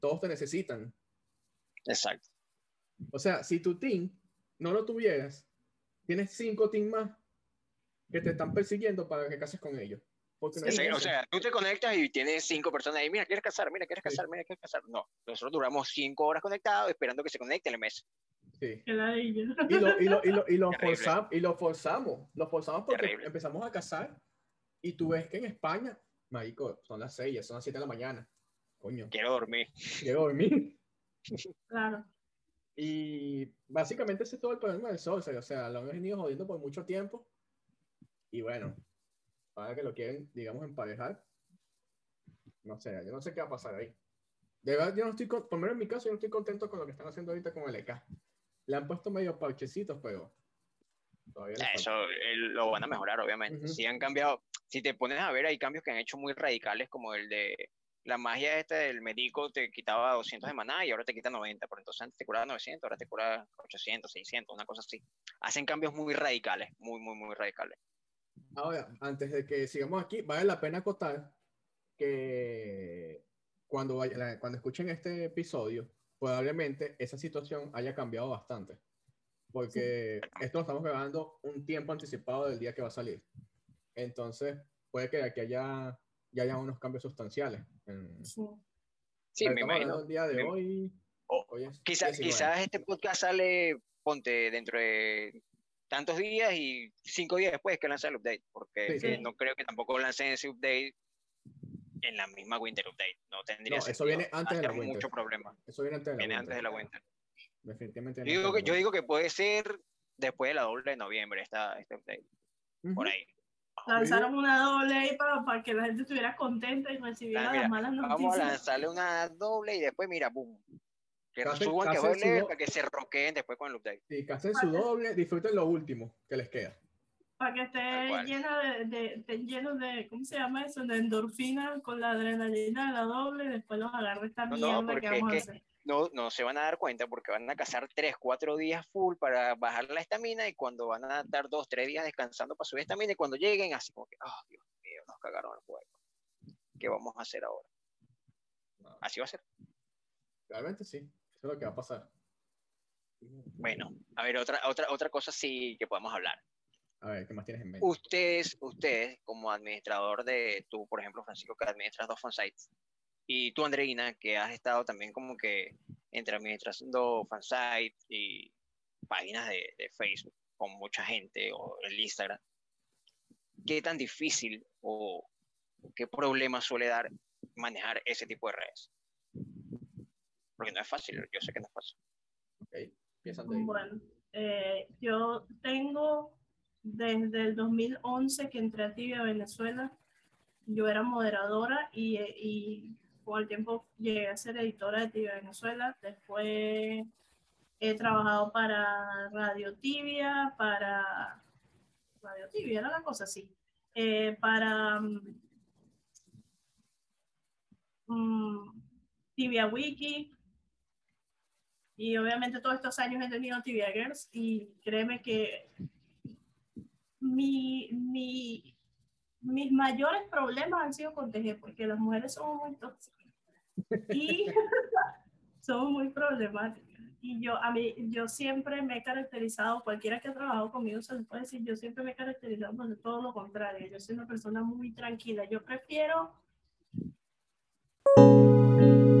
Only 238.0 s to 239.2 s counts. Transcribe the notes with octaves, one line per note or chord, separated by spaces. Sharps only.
C#5
B2 G#3 C#4 G#4 B4
B2 G#3 C#4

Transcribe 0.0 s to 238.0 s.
todos te necesitan. Exacto. O sea, si tu team no lo tuvieras, tienes cinco teams más que te están persiguiendo para que cases con ellos. Porque no Sí. O sea, tú te conectas y tienes cinco personas ahí, mira, ¿quieres casar? Mira, ¿quieres casar? Mira, ¿quieres casar? No, nosotros duramos cinco horas conectados esperando que se conecte el mes. Sí. Y lo, y lo, y lo, y lo Terrible. forzam- y lo forzamos. Lo forzamos porque Terrible. empezamos a cazar. Y tú ves que en España, marico, son las seis, son las siete de la mañana. Coño, Quiero dormir. quiero dormir. Claro. Y básicamente ese es todo el problema del Sorcerer. O sea, lo han venido jodiendo por mucho tiempo. Y bueno, ahora que lo quieren, digamos, emparejar, no sé, yo no sé qué va a pasar ahí. De verdad, yo no estoy, por menos en mi caso, yo no estoy contento con lo que están haciendo ahorita con el EK. Le han puesto medio parchecitos, pero todavía. Eso eh, lo van a mejorar, obviamente. Ujú. Si han cambiado, si te pones a ver, hay cambios que han hecho muy radicales, como el de la magia esta del médico te quitaba 200 de maná y ahora te quita 90, pero entonces antes te curaba 900, ahora te cura 800, 600, una cosa así. Hacen cambios muy radicales, muy, muy, muy radicales. Ahora, antes de que sigamos aquí, vale la pena acotar que cuando, vaya- cuando escuchen este episodio, probablemente esa situación haya cambiado bastante. porque esto lo estamos grabando un tiempo anticipado del día que va a salir. Entonces, puede que aquí haya, ya haya unos cambios sustanciales. En, Sí. Sí, me imagino. del día de Me- hoy. Oh, hoy es Quizá- 19. quizás este podcast sale, ponte, dentro de tantos días y cinco días después que lanza el update, porque Sí, sí. no creo que tampoco lancen ese update en la misma Winter Update. No tendría No, eso sentido. viene antes de la Winter. mucho problema. Eso viene antes de la Viene winter. antes de la Winter. Definitivamente. Yo digo, que, yo digo que puede ser después de la doble de noviembre esta, este update, winter. por Ujú. ahí. Lanzaron una doble ahí para, para que la gente estuviera contenta y recibiera Ah, mira, las malas Vamos a noticias. lanzarle una doble y después, mira, boom. Que Casi- suban, que sudó. para que se roqueen después con el update. Y que hacen su doble, disfruten lo último que les queda. Para que esté llena de, lleno de, ¿cómo se llama eso? De endorfina con la adrenalina de la doble y después los agarra esta No, no, mierda porque que es vamos que- a hacer. no, no se van a dar cuenta porque van a cazar 3, 4 días full para bajar la estamina y cuando van a estar 2, 3 días descansando para subir estamina y cuando lleguen así como que, oh Dios mío, nos cagaron el juego. ¿Qué vamos a hacer ahora? No, Así va a ser. realmente sí. Es lo que va a pasar. Bueno, a ver, otra, otra, otra cosa sí que podemos hablar. A ver, ¿qué más tienes en mente? Ustedes, ustedes como administrador de, tú por ejemplo Francisco que administras dos fansites y tú Andreina que has estado también como que entre administrando fansites y páginas de, de Facebook con mucha gente o el Instagram, ¿qué tan difícil o qué problema suele dar manejar ese tipo de redes? Porque no es fácil, yo sé que no es fácil. Ok, ahí. Bueno, eh, yo tengo desde el 2011 que entré a Tibia Venezuela, yo era moderadora y, y con el tiempo llegué a ser editora de Tibia Venezuela. Después he trabajado para Radio Tibia, para Radio Tibia, era la cosa así. Eh, para mm, mm, Tibia Wiki, y obviamente todos estos años he tenido Tibia Girls y créeme que mi, mi, mis mayores problemas han sido con TG porque las mujeres somos muy tóxicas y somos muy problemáticas. Y yo, a mí, yo siempre me he caracterizado, cualquiera que ha trabajado conmigo se lo puede decir, yo siempre me he caracterizado por todo lo contrario. Yo soy una persona muy tranquila. Yo prefiero